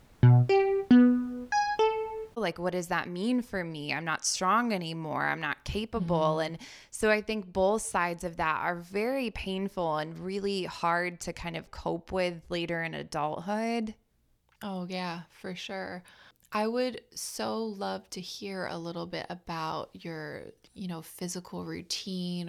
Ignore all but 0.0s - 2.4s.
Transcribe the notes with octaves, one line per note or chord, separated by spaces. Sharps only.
B2
G4
B3
G#5
A4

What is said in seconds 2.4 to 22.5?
Like, what does that mean for me? I'm not strong anymore. I'm not capable. Mm. And so I think both sides of that are very painful and really hard to kind of cope with later in adulthood. Oh, yeah, for sure. I would so love to hear a little bit about your, you know, physical routine